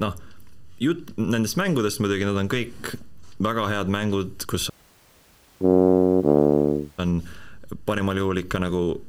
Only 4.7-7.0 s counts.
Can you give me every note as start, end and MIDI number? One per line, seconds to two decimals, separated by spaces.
5.62 6.19 42
6.23 6.81 38